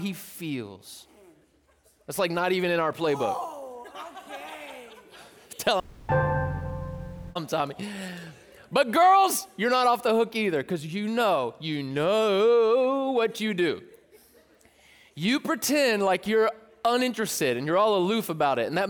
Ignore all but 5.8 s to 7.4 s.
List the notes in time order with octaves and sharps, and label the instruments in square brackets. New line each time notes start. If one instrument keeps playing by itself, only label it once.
[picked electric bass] F1 F2 D3 [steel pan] C5 G5 A5